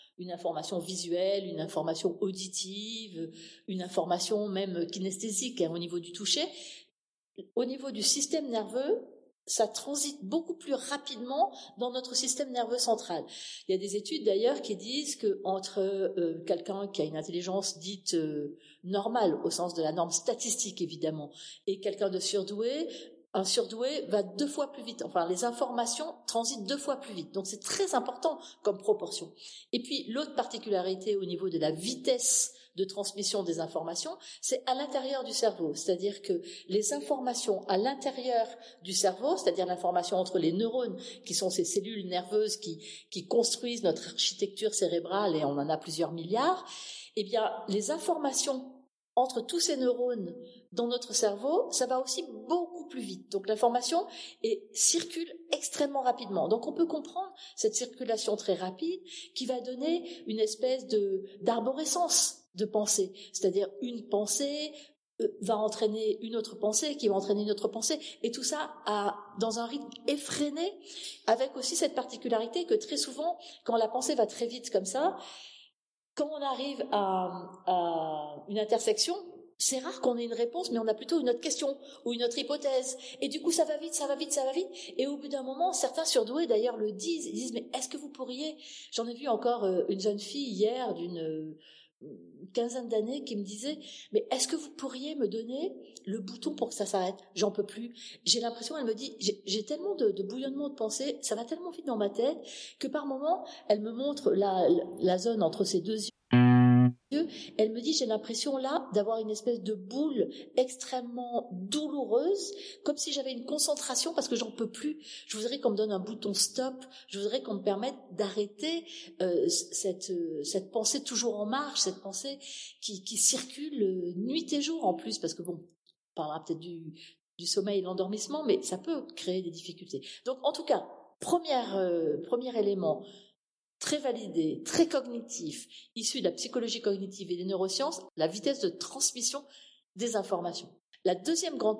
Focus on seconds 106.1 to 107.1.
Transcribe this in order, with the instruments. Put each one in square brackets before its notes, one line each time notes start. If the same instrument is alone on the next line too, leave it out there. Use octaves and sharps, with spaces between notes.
[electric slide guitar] B2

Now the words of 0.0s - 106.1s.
une information visuelle, une information auditive, une information même kinesthésique hein, au niveau du toucher, au niveau du système nerveux, ça transite beaucoup plus rapidement dans notre système nerveux central. Il y a des études d'ailleurs qui disent que entre euh, quelqu'un qui a une intelligence dite euh, normale au sens de la norme statistique évidemment et quelqu'un de surdoué, un surdoué va deux fois plus vite. Enfin, les informations transitent deux fois plus vite. Donc, c'est très important comme proportion. Et puis, l'autre particularité au niveau de la vitesse de transmission des informations, c'est à l'intérieur du cerveau. C'est-à-dire que les informations à l'intérieur du cerveau, c'est-à-dire l'information entre les neurones, qui sont ces cellules nerveuses qui, qui construisent notre architecture cérébrale, et on en a plusieurs milliards, eh bien, les informations entre tous ces neurones dans notre cerveau, ça va aussi beaucoup plus vite. Donc l'information circule extrêmement rapidement. Donc on peut comprendre cette circulation très rapide qui va donner une espèce de d'arborescence de pensée, c'est-à-dire une pensée euh, va entraîner une autre pensée qui va entraîner une autre pensée et tout ça dans un rythme effréné avec aussi cette particularité que très souvent quand la pensée va très vite comme ça quand on arrive à, une intersection, c'est rare qu'on ait une réponse, mais on a plutôt une autre question ou une autre hypothèse. Et du coup, ça va vite, ça va vite, ça va vite. Et au bout d'un moment, certains surdoués d'ailleurs le disent. Ils disent, mais est-ce que vous pourriez? J'en ai vu encore euh, une jeune fille hier d'une une quinzaine d'années qui me disait mais est-ce que vous pourriez me donner le bouton pour que ça s'arrête? J'en peux plus j'ai l'impression elle me dit j'ai tellement de, de, bouillonnement de pensée ça va tellement vite dans ma tête que par moment elle me montre la, la zone entre ses deux